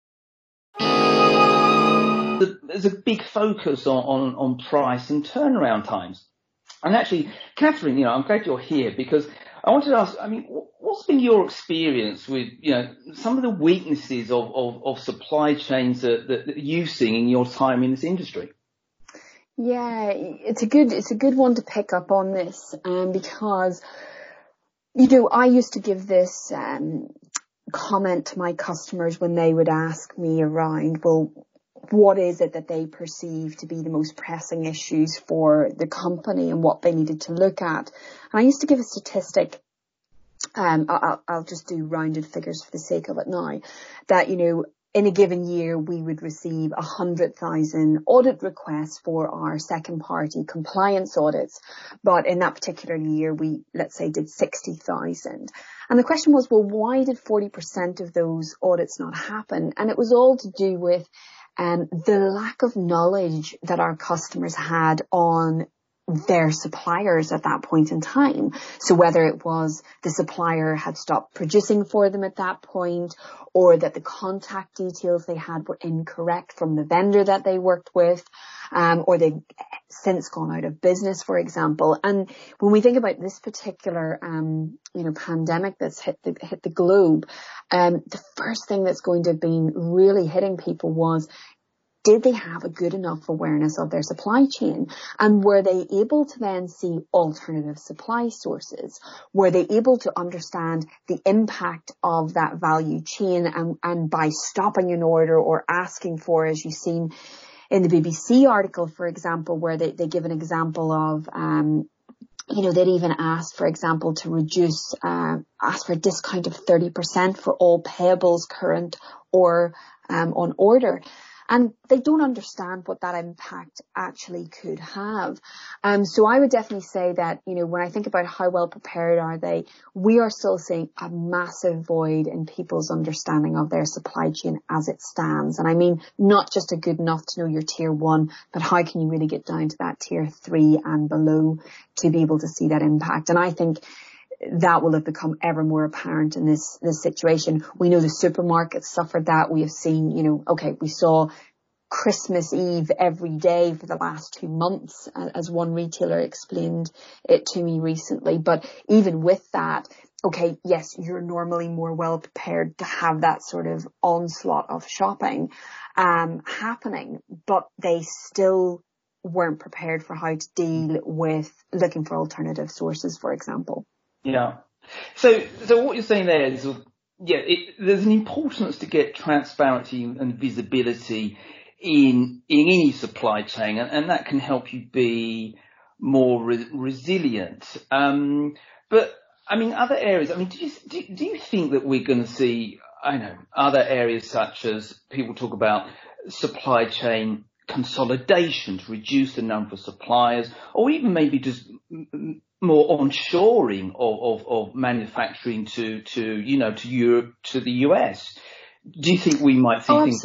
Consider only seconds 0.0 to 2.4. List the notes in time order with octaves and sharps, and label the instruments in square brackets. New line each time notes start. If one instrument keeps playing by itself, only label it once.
[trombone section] D#3 C4 [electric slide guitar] A3 F#4 [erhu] G#4 [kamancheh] D#6